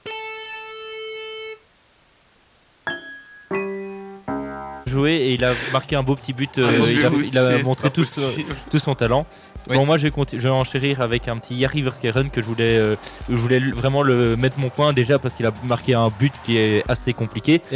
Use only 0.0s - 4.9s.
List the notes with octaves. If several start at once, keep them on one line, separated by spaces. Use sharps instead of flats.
A4 A5
G#6 G7
G3 C#6 B6 D#7
C#2